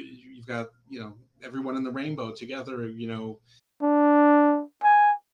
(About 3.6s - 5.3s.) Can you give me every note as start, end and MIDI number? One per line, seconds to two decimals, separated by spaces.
3.82 4.63 62
4.84 5.13 80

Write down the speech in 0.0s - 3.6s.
you've got you know everyone in the rainbow together, you know,